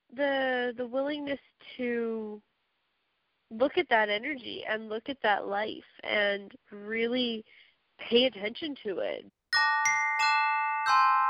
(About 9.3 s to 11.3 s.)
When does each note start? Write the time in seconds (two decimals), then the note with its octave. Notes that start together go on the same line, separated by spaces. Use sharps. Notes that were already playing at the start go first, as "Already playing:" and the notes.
9.53 A5 D6 F#6 A#6
9.85 C7
10.19 A5 D6 F#6 E7
10.86 G#5 C6 E6 G6